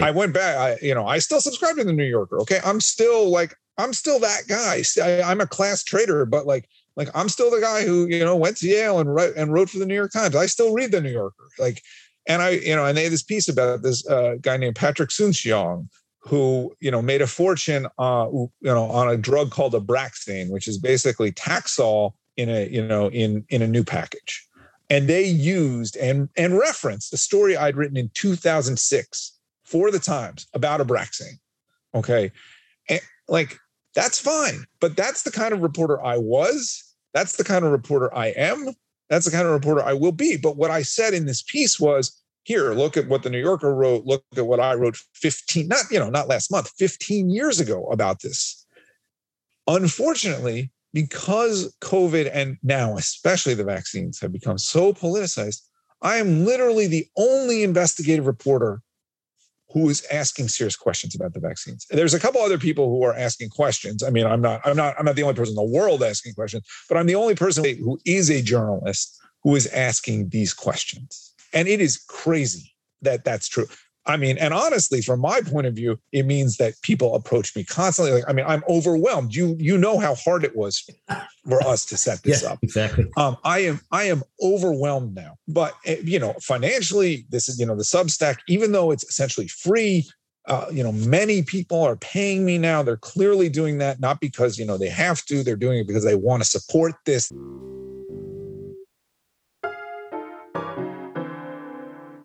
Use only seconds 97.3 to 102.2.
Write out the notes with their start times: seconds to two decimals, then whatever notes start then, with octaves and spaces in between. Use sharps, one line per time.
97.31 C2 F4
97.60 G4
98.09 G1 E2
99.63 G#4 F5 F6
100.12 D#4 F4 A4
100.55 G2 E3 A#4 C#5 G#5 D6
100.77 C#3 F#3 D#4
101.15 D3 E3 C4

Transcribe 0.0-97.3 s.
I went back. I, you know, I still subscribe to the New Yorker. Okay, I'm still like, I'm still that guy. I, I'm a class trader, but like, like I'm still the guy who you know went to Yale and wrote and wrote for the New York Times. I still read the New Yorker. Like, and I you know, and they had this piece about this uh, guy named Patrick Soon-Shiong who you know made a fortune uh, you know on a drug called Abraxane, which is basically Taxol in a you know in in a new package. And they used and and referenced a story I'd written in 2006 for the Times about Abraxane. Okay, and like that's fine. But that's the kind of reporter I was. That's the kind of reporter I am. That's the kind of reporter I will be. But what I said in this piece was here, look at what the New Yorker wrote. Look at what I wrote 15, not, you know, not last month, 15 years ago about this. Unfortunately, because COVID and now especially the vaccines have become so politicized, I am literally the only investigative reporter who is asking serious questions about the vaccines. There's a couple other people who are asking questions. I mean, I'm not, I'm not, I'm not the only person in the world asking questions, but I'm the only person who is a journalist who is asking these questions. And it is crazy that that's true. I mean, and honestly, from my point of view, it means that people approach me constantly. Like, I mean, I'm overwhelmed. You you know how hard it was for us to set this yeah, up. Exactly. Um, I am I am overwhelmed now. But eh, you know, financially, this is you know the Substack. Even though it's essentially free, uh, you know, many people are paying me now. They're clearly doing that not because you know they have to. They're doing it because they want to support this.